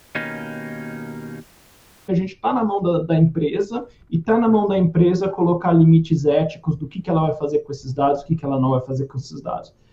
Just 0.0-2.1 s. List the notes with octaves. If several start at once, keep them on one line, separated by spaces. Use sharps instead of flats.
D#2 B2 A#3 C#4 D#4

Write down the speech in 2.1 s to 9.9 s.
a gente está na mão da, da empresa e está na mão da empresa colocar limites éticos do que, que ela vai fazer com esses dados, o que, que ela não vai fazer com esses dados.